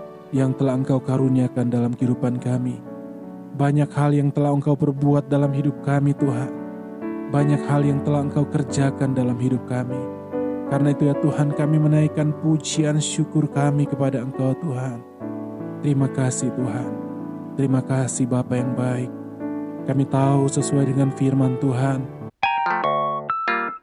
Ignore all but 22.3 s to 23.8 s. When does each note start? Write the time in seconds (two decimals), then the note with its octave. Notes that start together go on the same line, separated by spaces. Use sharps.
22.43 G5 G#5 A#5
22.66 F3 A3
22.84 D2 C#6
23.30 E6
23.48 G3 A#3 F4